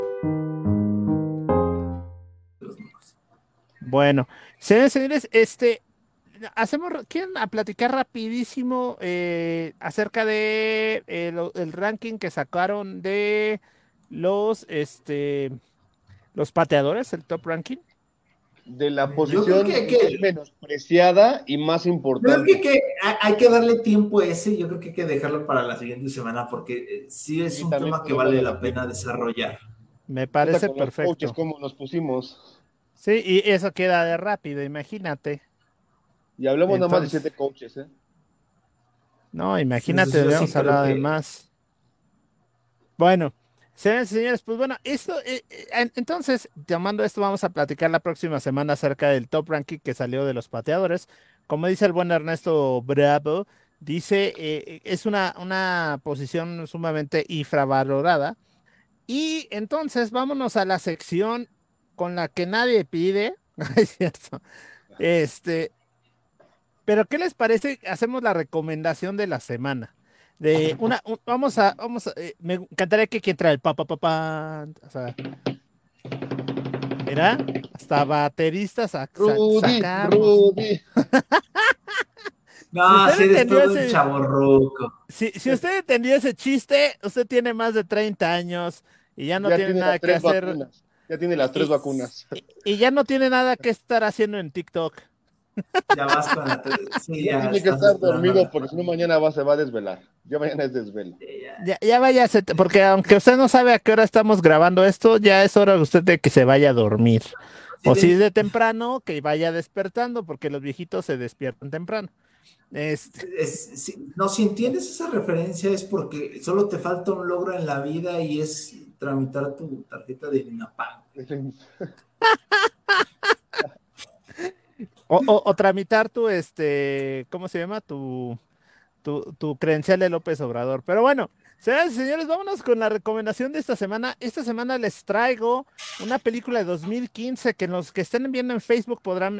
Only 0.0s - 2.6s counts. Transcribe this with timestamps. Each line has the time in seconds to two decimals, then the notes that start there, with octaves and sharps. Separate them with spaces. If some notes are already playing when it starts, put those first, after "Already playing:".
Already playing: G4 B4
0.23 D#3
0.65 G#2
1.07 D#3
1.49 F2 G#4 C5